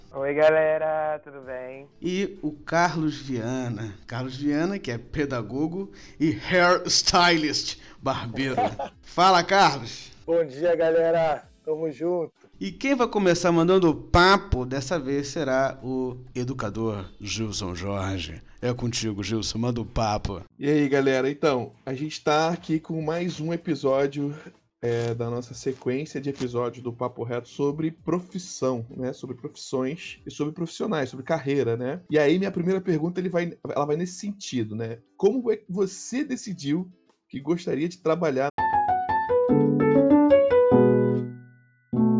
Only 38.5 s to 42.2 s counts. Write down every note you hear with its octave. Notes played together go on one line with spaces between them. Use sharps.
A5
G#5
F#5
A5
B4
D3 G#3 B3 A4
A4
C#4
D4
C#5
B4
B2 G#3 B3
B2 A3